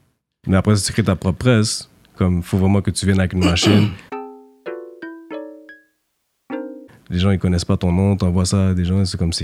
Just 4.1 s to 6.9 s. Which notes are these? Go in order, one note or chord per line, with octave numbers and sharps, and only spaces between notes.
C4 G#4 G5 A5 E6
F4 F#4 A4 B4 D5
E4 G6
D#4 A4 C#5 D5
G#6
C4 D4 D#4 A#4 C5